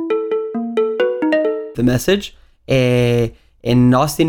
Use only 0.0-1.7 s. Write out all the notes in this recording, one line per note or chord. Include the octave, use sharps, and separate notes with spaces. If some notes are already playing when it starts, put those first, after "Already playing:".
Already playing: E4
A4
A4
A#3
A4
F#4 B4
D#4
D#5
A4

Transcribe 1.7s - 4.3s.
the message. Uh, and Austin